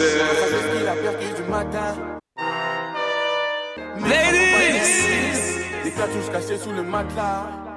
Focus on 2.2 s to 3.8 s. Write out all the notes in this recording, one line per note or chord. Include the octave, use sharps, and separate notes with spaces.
C3 E3 F3 A#5
D#4 B4 D5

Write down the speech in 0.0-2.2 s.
Ça qu'il a perdu du matin.